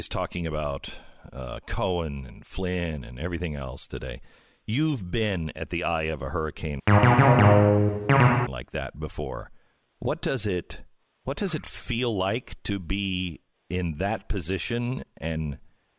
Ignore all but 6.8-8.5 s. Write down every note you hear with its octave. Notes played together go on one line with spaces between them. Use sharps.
G#2
B2
C#3
B2
G#2
C#3
B2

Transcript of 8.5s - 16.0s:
like that before. What does it what does it feel like to be in that position? And